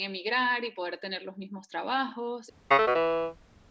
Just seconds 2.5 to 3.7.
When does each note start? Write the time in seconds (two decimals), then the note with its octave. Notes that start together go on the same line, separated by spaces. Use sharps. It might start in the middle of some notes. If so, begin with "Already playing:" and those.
2.70 C#3
2.78 A3
2.87 B2
2.95 E3